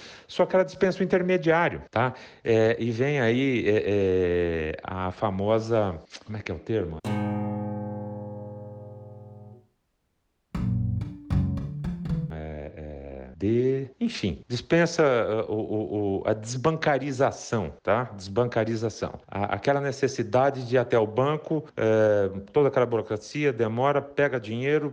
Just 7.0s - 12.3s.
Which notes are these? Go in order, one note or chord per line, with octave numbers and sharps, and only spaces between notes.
G#2 B2
A#1 F#2
D4
C#2 F#2
D3
F3
D3 E3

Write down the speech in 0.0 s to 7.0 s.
Só que ela dispensa o intermediário, tá? É, e vem aí é, é, a famosa, como é que é o termo?